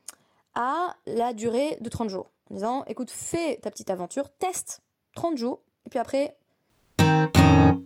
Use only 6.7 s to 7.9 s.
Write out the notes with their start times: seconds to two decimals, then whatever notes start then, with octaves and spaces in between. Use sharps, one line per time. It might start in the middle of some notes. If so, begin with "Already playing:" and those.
6.99 D#3 C4
7.35 F2 A2 D#3 C#4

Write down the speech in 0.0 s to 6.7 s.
à la durée de 30 jours. En disant, écoute, fais ta petite aventure, teste 30 jours, et puis après,